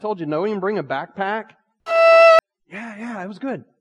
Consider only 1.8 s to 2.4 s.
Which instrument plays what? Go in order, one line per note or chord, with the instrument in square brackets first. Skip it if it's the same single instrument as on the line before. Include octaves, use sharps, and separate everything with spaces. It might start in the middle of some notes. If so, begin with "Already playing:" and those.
[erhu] E5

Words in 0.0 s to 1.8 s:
told you no even bring a backpack?